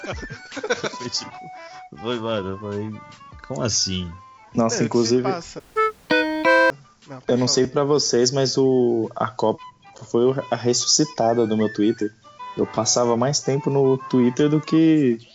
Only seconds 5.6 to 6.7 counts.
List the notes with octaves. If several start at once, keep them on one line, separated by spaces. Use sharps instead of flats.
A4
D#4 B4
E4 C5